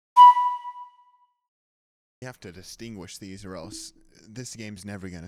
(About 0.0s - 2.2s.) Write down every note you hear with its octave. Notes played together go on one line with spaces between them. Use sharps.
B5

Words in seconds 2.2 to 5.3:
have to distinguish these, or else this game's never gonna